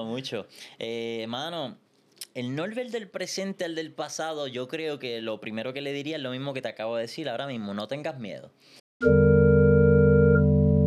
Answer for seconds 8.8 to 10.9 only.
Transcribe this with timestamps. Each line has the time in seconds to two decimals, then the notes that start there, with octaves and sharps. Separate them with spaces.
9.02 E2 D3 G3 A#4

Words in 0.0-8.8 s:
mucho. Eh, mano, el Norbert del presente al del pasado, yo creo que lo primero que le diría es lo mismo que te acabo de decir ahora mismo, no tengas miedo.